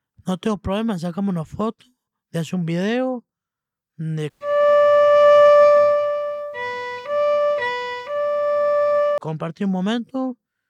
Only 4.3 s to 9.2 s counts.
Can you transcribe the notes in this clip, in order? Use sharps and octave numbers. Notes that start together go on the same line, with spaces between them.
D5
B4
D5
B4
D5